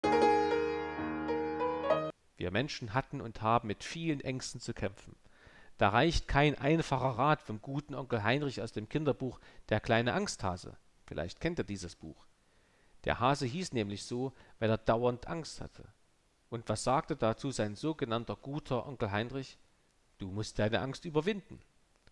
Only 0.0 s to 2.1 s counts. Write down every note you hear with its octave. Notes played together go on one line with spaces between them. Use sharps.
D#2 D#3 G#4
A#4
G#4
A#4
D#2 D#3
A#4
B4
C#5
D#3 D#5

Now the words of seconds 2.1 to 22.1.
Wir Menschen hatten und haben mit vielen Ängsten zu kämpfen. Da reicht kein einfacher Rat vom guten Onkel Heinrich aus dem Kinderbuch Der kleine Angsthase. Vielleicht kennt ihr dieses Buch. Der Hase hieß nämlich so, weil er dauernd Angst hatte. Und was sagte dazu sein sogenannter guter Onkel Heinrich? Du musst deine Angst überwinden.